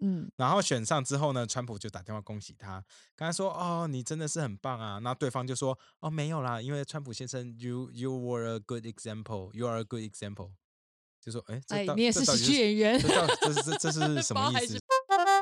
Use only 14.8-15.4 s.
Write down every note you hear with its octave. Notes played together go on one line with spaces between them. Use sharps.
C5
G4
F4
G4